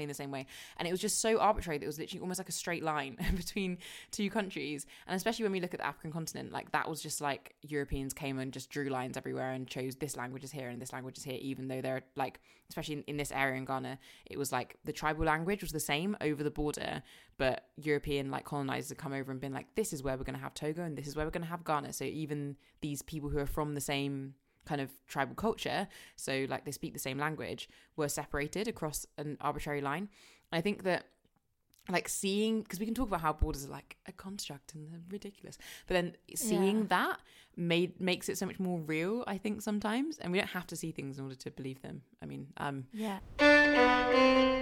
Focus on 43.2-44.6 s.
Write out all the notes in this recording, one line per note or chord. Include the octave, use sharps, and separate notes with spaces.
D4
B3
C4